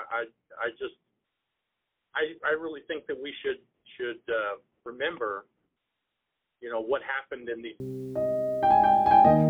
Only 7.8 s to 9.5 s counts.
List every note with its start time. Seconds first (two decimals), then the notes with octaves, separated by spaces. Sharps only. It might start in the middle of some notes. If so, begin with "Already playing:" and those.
Already playing: C3 G3 C4
8.15 D#5
8.63 G5
8.70 G#5
8.84 G5
9.06 G#5
9.11 G5
9.24 D#3 A#3 D#5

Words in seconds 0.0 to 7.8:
I, I just I I really think that we should should uh, remember, you know, what happened in these